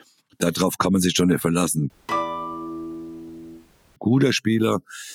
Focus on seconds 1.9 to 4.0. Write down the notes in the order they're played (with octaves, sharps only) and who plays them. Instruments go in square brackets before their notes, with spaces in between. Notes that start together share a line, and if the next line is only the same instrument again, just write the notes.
[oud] E2 D5 [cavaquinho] B5 D6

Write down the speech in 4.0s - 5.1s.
Guter Spieler,